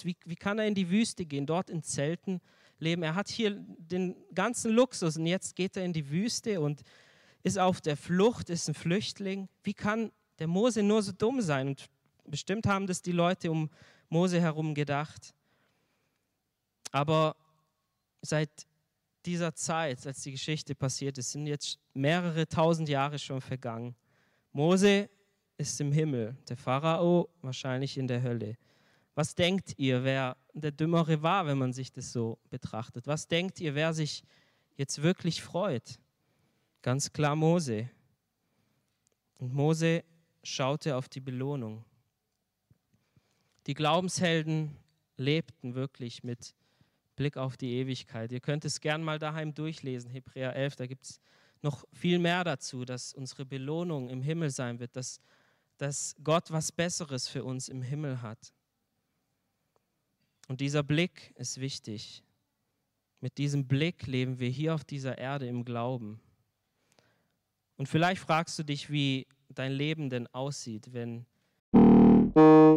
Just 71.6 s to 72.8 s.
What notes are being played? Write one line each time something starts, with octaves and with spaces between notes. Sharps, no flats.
D#1
D#3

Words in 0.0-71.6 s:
Wie, wie kann er in die Wüste gehen, dort in Zelten leben? Er hat hier den ganzen Luxus und jetzt geht er in die Wüste und ist auf der Flucht, ist ein Flüchtling. Wie kann der Mose nur so dumm sein? Und bestimmt haben das die Leute um Mose herum gedacht. Aber seit dieser Zeit, als die Geschichte passiert ist, sind jetzt mehrere tausend Jahre schon vergangen. Mose ist im Himmel, der Pharao wahrscheinlich in der Hölle. Was denkt ihr, wer der Dümmere war, wenn man sich das so betrachtet? Was denkt ihr, wer sich jetzt wirklich freut? Ganz klar Mose. Und Mose schaute auf die Belohnung. Die Glaubenshelden lebten wirklich mit Blick auf die Ewigkeit. Ihr könnt es gern mal daheim durchlesen, Hebräer 11, da gibt es noch viel mehr dazu, dass unsere Belohnung im Himmel sein wird, dass dass Gott was Besseres für uns im Himmel hat. Und dieser Blick ist wichtig. Mit diesem Blick leben wir hier auf dieser Erde im Glauben. Und vielleicht fragst du dich, wie dein Leben denn aussieht, wenn